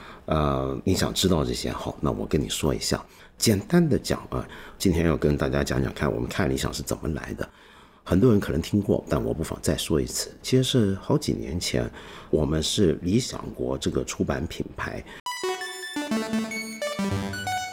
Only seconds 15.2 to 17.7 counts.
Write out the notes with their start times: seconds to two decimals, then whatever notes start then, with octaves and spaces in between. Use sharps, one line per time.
15.26 B5
15.44 F#4
15.61 A6
15.96 D4
16.11 A3
16.33 A3
16.51 C#7
16.82 D5
16.99 G3
17.11 G2
17.33 F#6
17.47 F#5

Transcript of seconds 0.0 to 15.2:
呃，你想知道这些？好，那我跟你说一下，简单的讲啊，今天要跟大家讲讲看，我们看理想是怎么来的。很多人可能听过，但我不妨再说一次。其实是好几年前，我们是理想国这个出版品牌，